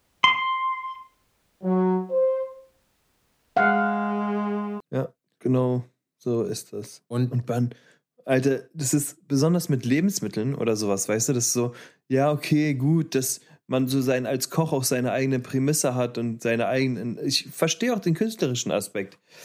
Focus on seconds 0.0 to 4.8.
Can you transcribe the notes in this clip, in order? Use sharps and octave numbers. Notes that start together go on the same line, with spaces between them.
C6
F#3
C5
G#3 F5 F#5